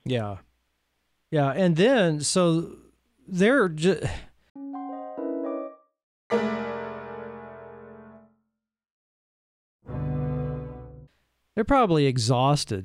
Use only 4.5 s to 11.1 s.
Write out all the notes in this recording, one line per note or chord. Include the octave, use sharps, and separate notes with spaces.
C#4
F#5 G5 C6
C5 D#5
C#4 D4 E4 A#4 B4 E5
C#5 D#5 G5 D6
F1 G#3 A3 A#4 D5 B6
G1 C2 B2 D3 B3